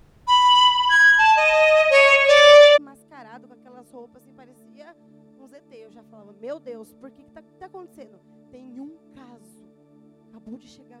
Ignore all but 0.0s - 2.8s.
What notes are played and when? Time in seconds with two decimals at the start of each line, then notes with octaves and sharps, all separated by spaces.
0.28 B5
0.90 G#6
1.18 A5
1.37 D#5
1.90 C#5
2.28 D5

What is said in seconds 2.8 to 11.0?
mascarado com aquelas roupas assim, parecia um ZT. Eu já falava, meu Deus, por que está tá acontecendo? Tem um caso. Acabou de chegar